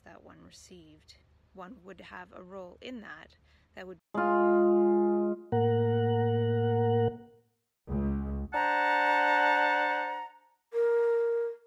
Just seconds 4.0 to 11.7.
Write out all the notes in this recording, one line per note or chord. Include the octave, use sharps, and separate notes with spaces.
G#3 F4
A2 A#3 A#4 F#5
C#2
D4 C5 F#5 A5 A#5
A#4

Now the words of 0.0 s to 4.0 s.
that one received. One would have a role in that that would